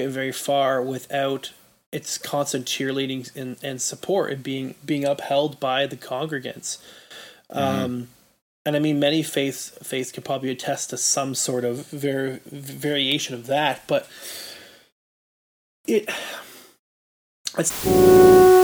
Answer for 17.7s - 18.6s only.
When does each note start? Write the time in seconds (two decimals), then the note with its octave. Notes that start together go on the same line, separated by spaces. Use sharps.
17.84 A1 G2 F#3 F#4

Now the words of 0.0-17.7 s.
it very far without its constant cheerleading and, and support and being being upheld by the congregants. Um, and I mean, many faiths faiths could probably attest to some sort of var- variation of that, but it it's